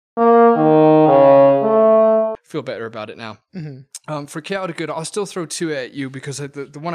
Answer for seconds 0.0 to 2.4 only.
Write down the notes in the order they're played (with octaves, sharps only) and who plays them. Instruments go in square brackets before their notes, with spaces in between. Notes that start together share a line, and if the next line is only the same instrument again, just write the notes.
[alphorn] A#3
D#3
C#3
A3